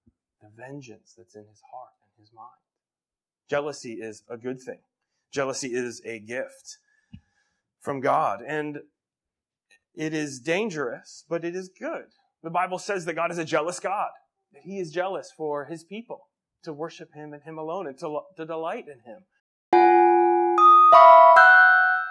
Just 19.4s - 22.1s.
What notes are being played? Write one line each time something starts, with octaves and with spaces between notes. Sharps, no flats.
F4 F#5 G#5
D#6
E5 F5 B5 C#6
F#5 E6 F#6 G6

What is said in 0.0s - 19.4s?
the vengeance that's in his heart and his mind. Jealousy is a good thing. Jealousy is a gift from God. And it is dangerous, but it is good. The Bible says that God is a jealous God, that He is jealous for His people, to worship Him and Him alone, and to, to delight in Him